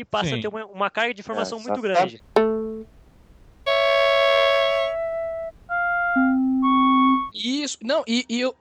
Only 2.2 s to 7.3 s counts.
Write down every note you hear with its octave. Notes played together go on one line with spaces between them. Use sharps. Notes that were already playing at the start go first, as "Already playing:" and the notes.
A3
C#5 E5
F5
C4
C#6